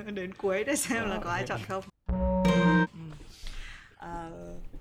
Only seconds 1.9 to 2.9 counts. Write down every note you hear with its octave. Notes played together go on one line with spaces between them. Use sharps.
B1 F#3
F3 A#4 C5
D#4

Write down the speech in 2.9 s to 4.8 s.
Ừ. Ờ,